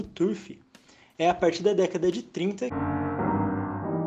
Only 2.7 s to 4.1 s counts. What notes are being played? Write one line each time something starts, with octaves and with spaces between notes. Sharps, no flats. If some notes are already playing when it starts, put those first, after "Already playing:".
Already playing: F#1 F#2 D3
G#1 G2 D#3 F#3 A#3
E3 G3 A#3 D#4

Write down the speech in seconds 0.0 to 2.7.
turf, é a partir da década de 30